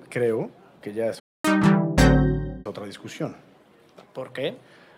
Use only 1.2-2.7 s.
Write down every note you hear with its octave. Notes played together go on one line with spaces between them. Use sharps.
G3 D#4
D3 E3 G3
A1 D3 F#3 C4 G6 A#6